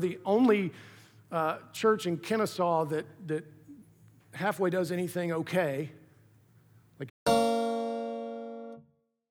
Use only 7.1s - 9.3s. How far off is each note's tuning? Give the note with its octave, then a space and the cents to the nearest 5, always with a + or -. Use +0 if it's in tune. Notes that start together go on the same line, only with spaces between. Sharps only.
A#3 -20 C#4 +20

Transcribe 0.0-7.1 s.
the only uh, church in Kennesaw that, that halfway does anything okay, like